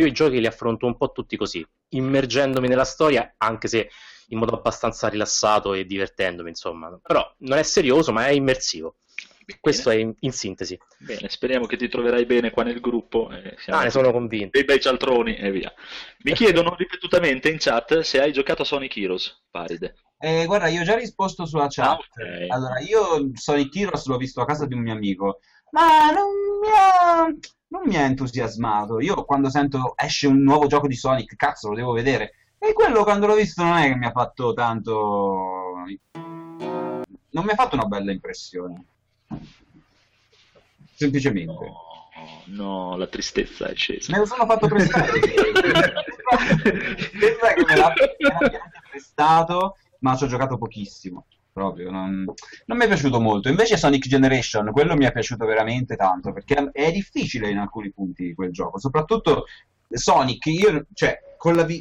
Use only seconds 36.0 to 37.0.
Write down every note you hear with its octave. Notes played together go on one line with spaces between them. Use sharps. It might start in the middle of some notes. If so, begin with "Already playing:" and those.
E3
B2 F3 D#4